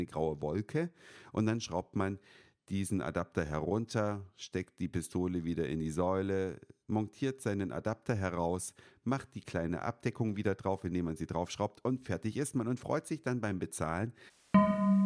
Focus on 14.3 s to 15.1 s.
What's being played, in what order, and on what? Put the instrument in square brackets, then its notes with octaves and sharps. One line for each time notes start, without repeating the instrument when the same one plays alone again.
[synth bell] G3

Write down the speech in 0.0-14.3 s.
graue Wolke und dann schraubt man diesen Adapter herunter, steckt die Pistole wieder in die Säule, montiert seinen Adapter heraus, macht die kleine Abdeckung wieder drauf, indem man sie draufschraubt und fertig ist man und freut sich dann beim Bezahlen,